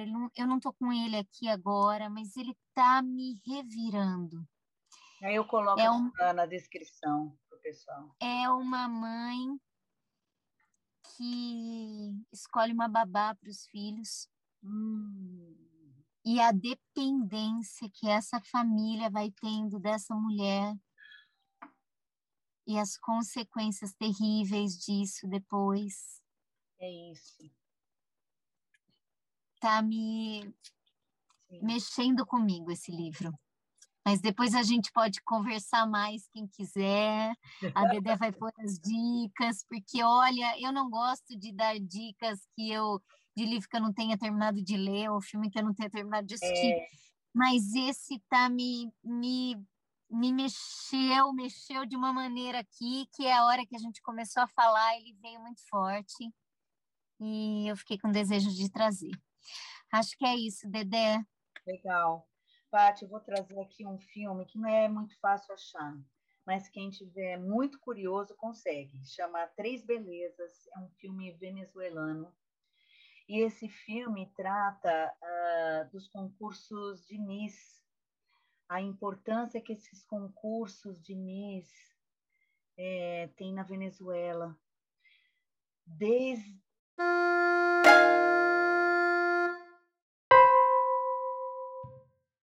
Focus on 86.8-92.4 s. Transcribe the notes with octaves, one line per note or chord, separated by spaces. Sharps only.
F4
D#3 F5 G#5
C5 B5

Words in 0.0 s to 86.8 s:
não, eu não estou com ele aqui agora, mas ele está me revirando. Aí eu coloco é um, na descrição para o pessoal. É uma mãe que escolhe uma babá para os filhos. Hum. E a dependência que essa família vai tendo dessa mulher e as consequências terríveis disso depois. É isso. Tá me Sim. mexendo comigo esse livro. Mas depois a gente pode conversar mais quem quiser. A Dedé vai pôr as dicas, porque olha, eu não gosto de dar dicas que eu de livro que eu não tenha terminado de ler ou filme que eu não tenha terminado de assistir. É. Mas esse tá me, me me mexeu, mexeu de uma maneira aqui que é a hora que a gente começou a falar, ele veio muito forte e eu fiquei com desejo de trazer. Acho que é isso, Dedé. Legal. Paty, eu vou trazer aqui um filme que não é muito fácil achar, mas quem tiver muito curioso consegue. Chama Três Belezas, é um filme venezuelano. E esse filme trata uh, dos concursos de Miss a importância que esses concursos de Miss é, têm na Venezuela, desde,